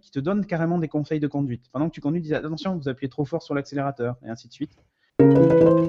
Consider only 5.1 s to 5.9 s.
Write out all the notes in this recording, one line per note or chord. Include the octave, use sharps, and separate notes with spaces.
C#3 A#4
E3 B4
B4
E3 B4
C5